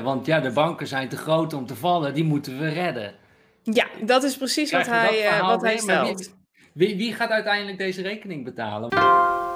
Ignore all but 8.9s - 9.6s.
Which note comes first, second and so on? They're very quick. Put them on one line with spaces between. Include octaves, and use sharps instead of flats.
G4 F4 C5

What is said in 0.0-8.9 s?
Want ja, de banken zijn te groot om te vallen, die moeten we redden. Ja, dat is precies wat hij, uh, wat hij stelt. Wie, wie, gaat uiteindelijk deze rekening betalen?